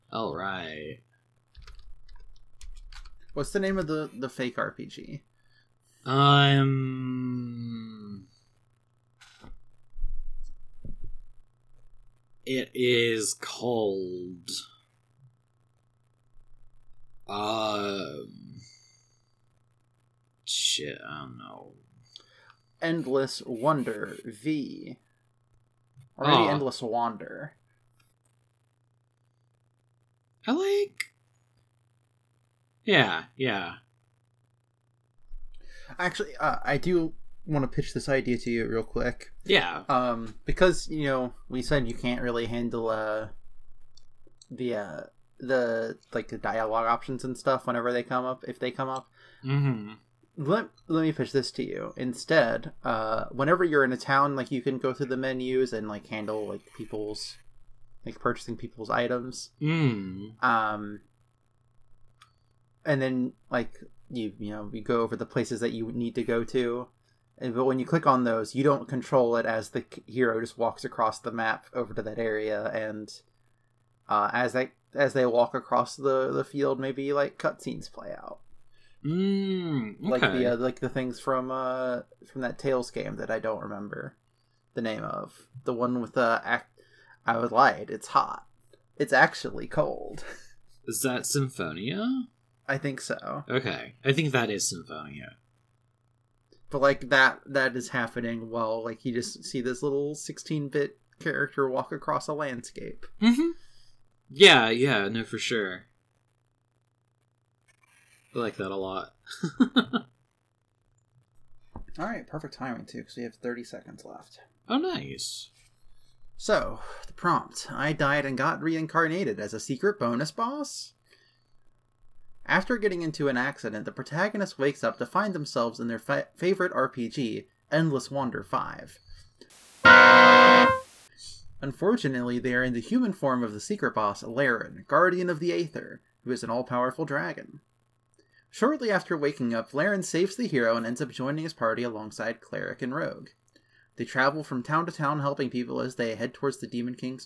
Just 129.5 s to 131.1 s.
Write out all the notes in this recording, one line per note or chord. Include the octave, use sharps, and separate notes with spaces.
B3 D#4 C5 F6 F#6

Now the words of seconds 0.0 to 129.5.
all right. What's the name of the the fake RPG? Um. It is called. Um. Shit, I don't know. Endless Wonder V. Or maybe Aw. Endless Wander. I like. Yeah, yeah. Actually, uh, I do want to pitch this idea to you real quick. Yeah. um because you know we said you can't really handle uh the uh the like the dialogue options and stuff whenever they come up if they come up. Mm-hmm. Let let me pitch this to you. Instead, uh, whenever you're in a town, like you can go through the menus and like handle like people's like purchasing people's items. Mm. Um, and then like you you know you go over the places that you need to go to. And, but when you click on those, you don't control it as the hero just walks across the map over to that area, and uh, as they as they walk across the the field, maybe like cutscenes play out Mm. Okay. like the uh, like the things from uh from that Tales game that I don't remember the name of the one with the act. I was lied. It's hot. It's actually cold. Is that Symphonia? I think so. Okay, I think that is Symphonia. But like that that is happening while like you just see this little 16-bit character walk across a landscape. Mm-hmm. Yeah, yeah, no, for sure. I like that a lot. All right, perfect timing too cuz we have 30 seconds left. oh, nice. So, the prompt I died and got reincarnated as a secret bonus boss? After getting into an accident, the protagonist wakes up to find themselves in their fa- favorite RPG, Endless Wander 5.